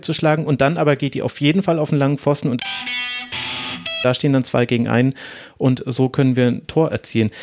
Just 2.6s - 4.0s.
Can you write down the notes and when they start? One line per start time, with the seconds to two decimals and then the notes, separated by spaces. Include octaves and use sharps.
2.62 B3 G5
2.87 B3
3.33 F2 B2
3.86 E5